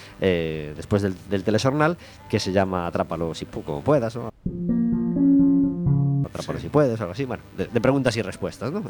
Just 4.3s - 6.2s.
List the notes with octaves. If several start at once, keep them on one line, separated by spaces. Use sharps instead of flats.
F3
A#3
F3
C#4
F3
F3
C#3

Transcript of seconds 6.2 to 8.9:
Atrápalo si puedes, o algo así. Bueno, de, de preguntas y respuestas, ¿no?